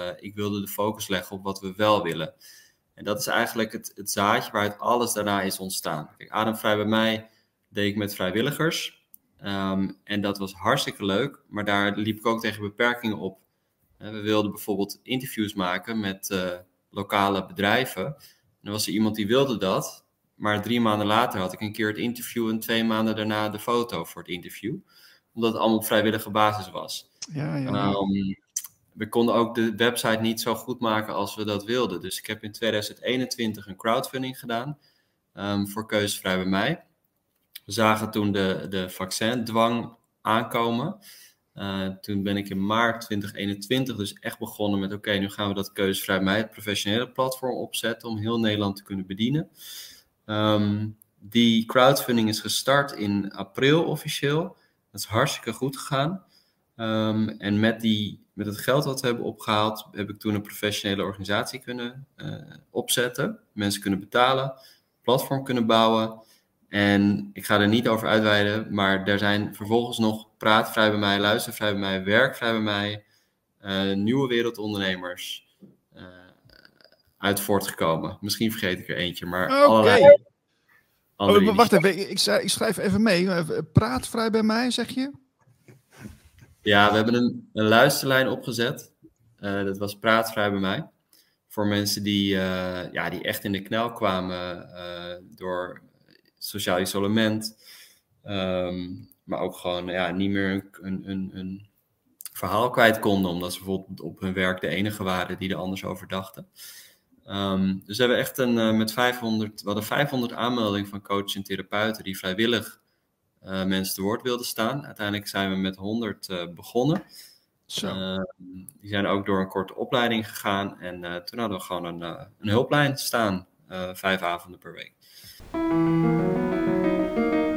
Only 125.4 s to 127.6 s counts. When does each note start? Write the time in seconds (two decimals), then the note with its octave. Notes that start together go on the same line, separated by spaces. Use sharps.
125.54 E4
125.71 E3
125.86 E3
126.03 A#3
126.19 F#3
126.36 B3
126.52 E4
126.67 F#3
126.84 D#4
126.99 D#4
127.16 A#3
127.32 D#4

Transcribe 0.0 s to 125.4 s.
ik wilde de focus leggen op wat we wel willen. En dat is eigenlijk het, het zaadje waaruit alles daarna is ontstaan. Ademvrij bij mij deed ik met vrijwilligers. Ehm, en dat was hartstikke leuk, maar daar liep ik ook tegen beperkingen op. we wilden bijvoorbeeld interviews maken met uh, lokale bedrijven. En dan was er iemand die wilde dat, maar drie maanden later had ik een keer het interview en twee maanden daarna de foto voor het interview. Omdat het allemaal op vrijwillige basis was. Ja, ja. Um, we konden ook de website niet zo goed maken als we dat wilden. Dus ik heb in 2021 een crowdfunding gedaan um, voor Keuzevrij bij mij. We zagen toen de, de vaccindwang aankomen. Uh, toen ben ik in maart 2021 dus echt begonnen met: oké, nu gaan we dat Keuzevrij mij, het professionele platform, opzetten om heel Nederland te kunnen bedienen. Um, die crowdfunding is gestart in april officieel. Dat is hartstikke goed gegaan. Um, en met, die, met het geld wat we hebben opgehaald, heb ik toen een professionele organisatie kunnen uh, opzetten. Mensen kunnen betalen, platform kunnen bouwen. En ik ga er niet over uitweiden, maar er zijn vervolgens nog praatvrij bij mij, luistervrij bij mij, werkvrij bij mij, uh, nieuwe wereldondernemers uh, uit voortgekomen. Misschien vergeet ik er eentje, maar okay. allerlei. Oh, wacht even, ik, ik, schrijf even mee. Praatvrij bij mij, zeg je? Ja, we hebben een, een luisterlijn opgezet. Uh, dat was praatvrij bij mij. Voor mensen die, uh, ja, die echt in de knel kwamen uh, door sociaal isolement. Um, maar ook gewoon ja, niet meer een, een, een verhaal kwijt konden. Omdat ze bijvoorbeeld op hun werk de enige waren die er anders over dachten. Um, dus we hebben echt een, met 500, we hadden 500 aanmeldingen van coaches en therapeuten die vrijwillig uh, mensen te woord wilden staan. Uiteindelijk zijn we met 100 uh, begonnen. Zo. Uh, die zijn ook door een korte opleiding gegaan. En eh, toen hadden we gewoon een, een hulplijn staan, vijf avonden per week.